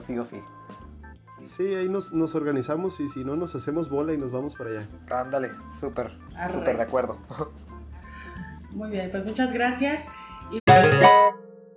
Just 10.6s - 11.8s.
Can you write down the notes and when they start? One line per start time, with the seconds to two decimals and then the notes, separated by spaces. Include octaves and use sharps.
10.67 C#3 G#4 C#5 F#5
10.76 F#3
10.84 D#3
10.92 C#3
11.01 G#4 D#5 F#5 B5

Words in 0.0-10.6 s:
sí o sí. Sí, ahí nos, nos organizamos y si no, nos hacemos bola y nos vamos para allá. Ándale, súper, súper de acuerdo. Muy bien, pues muchas gracias. Y